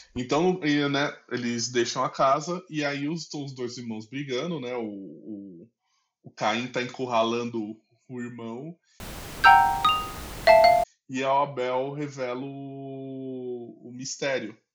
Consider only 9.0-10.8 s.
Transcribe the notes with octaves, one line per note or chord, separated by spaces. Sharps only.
F#5 G5 A#5 E6 G6
D#6 F7
E5 F5 A5
F5